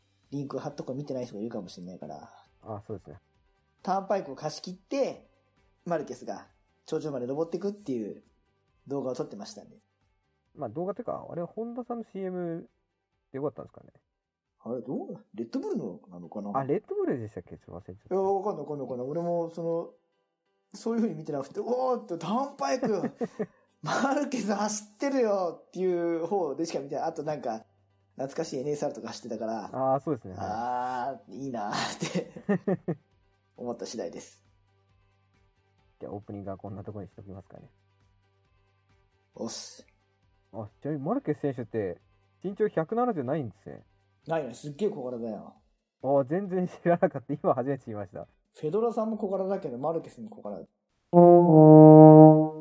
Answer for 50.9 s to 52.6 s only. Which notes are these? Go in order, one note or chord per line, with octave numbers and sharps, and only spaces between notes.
F3
D#3